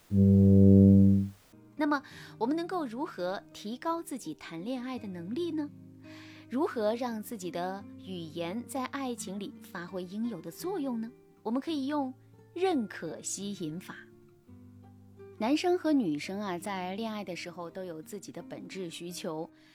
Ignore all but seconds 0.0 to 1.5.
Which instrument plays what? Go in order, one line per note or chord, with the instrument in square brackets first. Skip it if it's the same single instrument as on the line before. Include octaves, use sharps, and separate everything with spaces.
[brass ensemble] G2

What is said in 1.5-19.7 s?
那么我们能够如何提高自己谈恋爱的能力呢？如何让自己的语言在爱情里发挥应有的作用呢？我们可以用。认可吸引法。男生和女生啊，在恋爱的时候都有自己的本质需求。